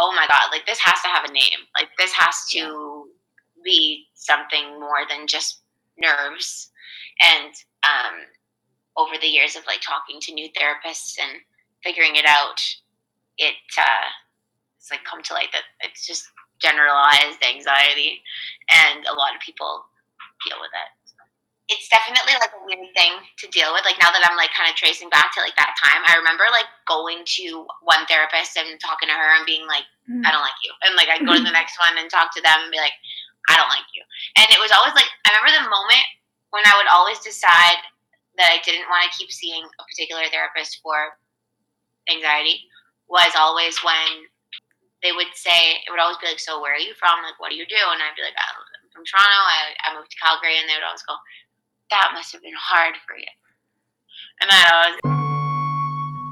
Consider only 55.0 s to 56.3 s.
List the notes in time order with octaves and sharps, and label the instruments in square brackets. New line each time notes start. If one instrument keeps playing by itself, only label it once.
[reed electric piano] D3 B3 [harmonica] C#6